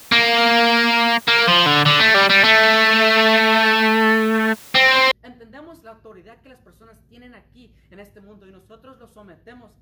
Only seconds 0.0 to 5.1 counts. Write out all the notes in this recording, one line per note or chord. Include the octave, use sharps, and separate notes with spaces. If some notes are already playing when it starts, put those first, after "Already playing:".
A#3
A#3
F3
D3
D3
A3
G3
G3
A3
C4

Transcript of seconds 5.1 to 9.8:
Entendemos la autoridad que las personas tienen aquí en este mundo y nosotros lo sometemos